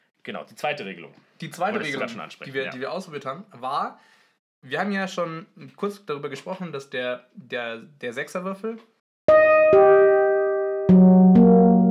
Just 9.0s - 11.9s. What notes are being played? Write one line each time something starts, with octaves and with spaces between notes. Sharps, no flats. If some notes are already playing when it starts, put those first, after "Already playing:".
D#5
G4
F#3
A#3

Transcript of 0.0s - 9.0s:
Genau, die zweite Regelung. Die zweite Regelung, die wir, ja. die wir ausprobiert haben, war, wir haben ja schon kurz darüber gesprochen, dass der, der, der Sechserwürfel,